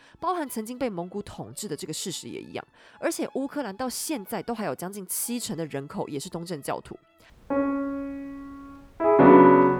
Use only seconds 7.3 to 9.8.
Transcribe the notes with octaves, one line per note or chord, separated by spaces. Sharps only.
C#4
E4 G#4
C#3 F#3 B3 D4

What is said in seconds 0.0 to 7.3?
包含曾经被蒙古统治的这个事实也一样。而且乌克兰到现在都还有将近七成的人口也是东正教徒，